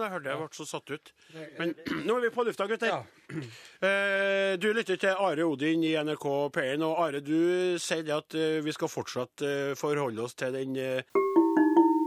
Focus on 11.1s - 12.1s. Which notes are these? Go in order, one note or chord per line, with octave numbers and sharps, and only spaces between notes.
G4
E4
D#4
E4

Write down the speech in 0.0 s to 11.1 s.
Jeg hørte jeg ble så satt ut. Men nå er vi på lufta, gutter. Ja. Eh, du lytter til Are Odin i NRK P1. Og Are, du sier at eh, vi skal fortsatt eh, forholde oss til den